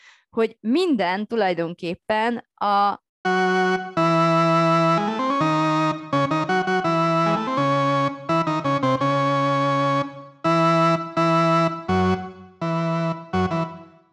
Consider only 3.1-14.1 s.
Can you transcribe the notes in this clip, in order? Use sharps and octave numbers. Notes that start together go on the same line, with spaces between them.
F#3 F#4
E3 E4
G#3
A3
C4
C#4
D#3 D#4
C#3 C#4
D#3 D#4
F#3 F#4
F#3 F#4
E3 E4
G#3
A3
C4
C#3 C#4
E3 E4
D#3 D#4
C#3 C#4
C3 C4
C#3 C#4
E3 E4
E3 E4
F#2 F#3
E3
F#2 F#3
E3